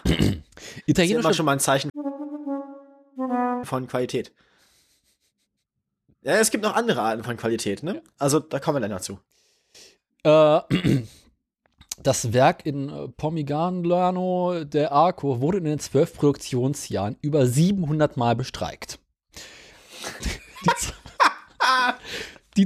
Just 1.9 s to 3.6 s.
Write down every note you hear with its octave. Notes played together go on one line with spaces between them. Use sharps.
D4
C#4
D4
D4
C#4
C4
B3